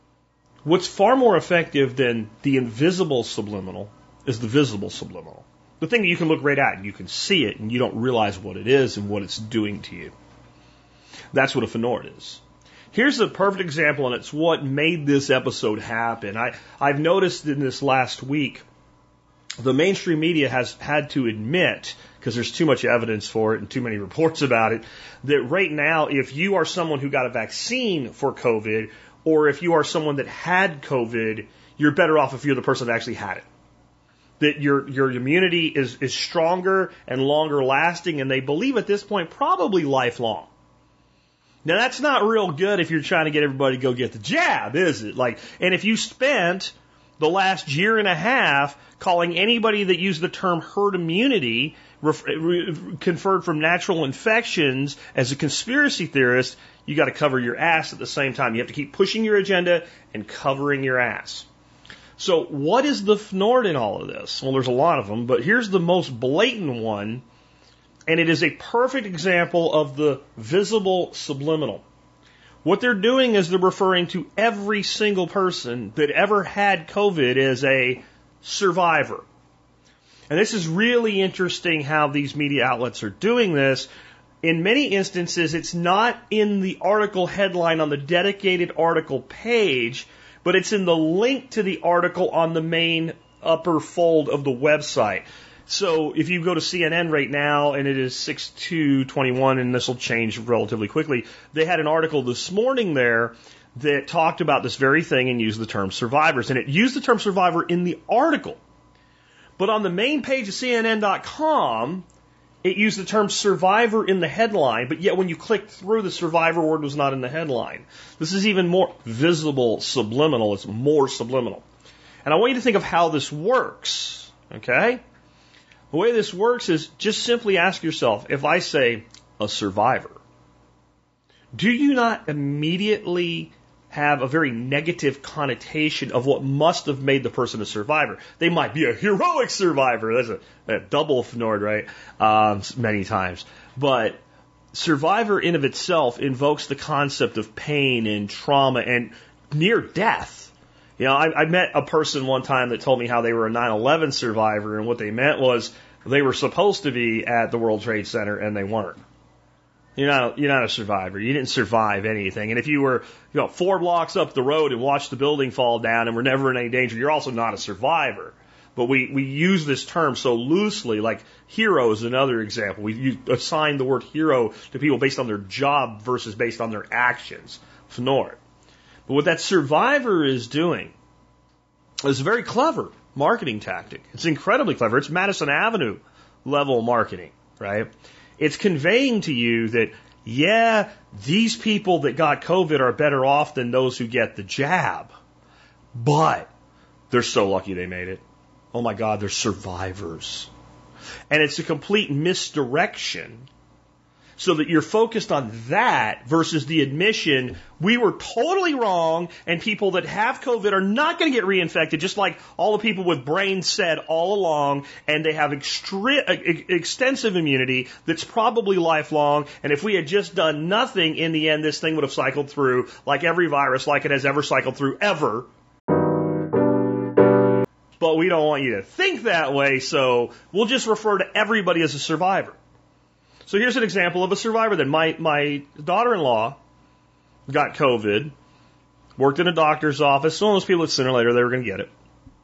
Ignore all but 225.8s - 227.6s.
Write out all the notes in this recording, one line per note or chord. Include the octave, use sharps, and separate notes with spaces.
G2 D#3 F#3 B3 D#4
B2 G3 B3 D4
B2 G3 B3 D4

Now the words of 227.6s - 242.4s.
But we don't want you to think that way, so we'll just refer to everybody as a survivor. So here's an example of a survivor then. My, my daughter-in-law got COVID, worked in a doctor's office. One of those people that sooner or later they were going to get it.